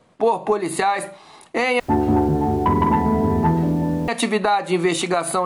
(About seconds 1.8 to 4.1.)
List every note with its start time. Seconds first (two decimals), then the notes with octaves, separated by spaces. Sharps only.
1.88 D2 A5
2.08 D2
2.15 A5
2.28 D3
2.40 A5
2.46 D2
2.66 E1 B5
2.82 A3 B5
2.91 A5
3.05 A3
3.23 E1
3.43 E3 A5
3.63 D4
3.81 D4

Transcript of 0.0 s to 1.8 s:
por policiais em